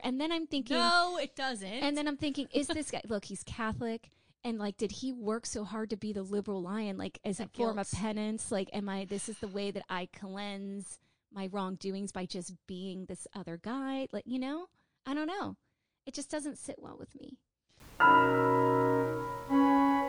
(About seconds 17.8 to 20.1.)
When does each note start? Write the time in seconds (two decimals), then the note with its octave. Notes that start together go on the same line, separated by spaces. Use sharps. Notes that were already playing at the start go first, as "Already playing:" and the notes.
18.00 B2 C#4 D#4 A#4 B5 E6 F6
19.50 C#4 B4 C#5 B5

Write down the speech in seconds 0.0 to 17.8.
And then I'm thinking, No, it doesn't. and then I'm thinking, is this guy? Look, he's Catholic, and like, did he work so hard to be the liberal lion? Like, as a That form of penance? Like, am I? This is the way that I cleanse my wrongdoings by just being this other guy. Like, you know, I don't know. It just doesn't sit well with me.